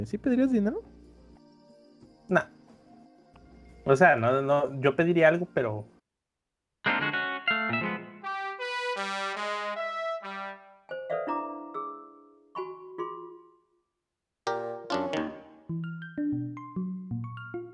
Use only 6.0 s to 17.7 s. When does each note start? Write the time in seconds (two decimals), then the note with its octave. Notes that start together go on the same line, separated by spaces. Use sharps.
6.86 G#3 A#3 C4 D4 D#4 F4
6.99 D3 F3 G#3 F#4
7.13 C#4 F#4
7.48 A3 F5
7.69 A#2 E5
7.81 F3 G#3 B3
8.23 G4
8.58 B4
8.95 G3
9.34 G#3
9.77 E5
10.22 G3
10.89 C5 G#5
11.10 A4 B4 C5 D5 E5 F5
11.27 D4 E4 A#5 D6
11.74 G#4 E6
12.55 F#4 G#5 B5 C#6
12.98 F4 G#4 C6
14.47 A#2 G4 A#4
14.90 F#2 C#4 D4 F4
15.13 D#2 D#3
15.69 E3
15.84 F6
16.02 G6
16.18 D4
16.33 B2
16.57 C6
16.76 F#3
17.11 A#2
17.24 C#6
17.37 F6
17.54 F4